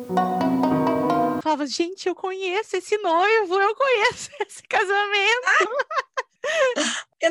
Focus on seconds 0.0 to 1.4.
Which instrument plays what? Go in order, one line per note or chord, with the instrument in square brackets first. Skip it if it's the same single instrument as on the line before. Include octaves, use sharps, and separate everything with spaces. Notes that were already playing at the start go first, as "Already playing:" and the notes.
Already playing: [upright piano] B3
F#3
[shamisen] F#4
[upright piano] C3 [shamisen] E4
[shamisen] D#4
[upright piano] D#3
[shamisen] E4
[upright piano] B3
[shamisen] F4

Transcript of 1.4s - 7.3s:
falava, gente, eu conheço esse noivo, eu conheço esse casamento. Eu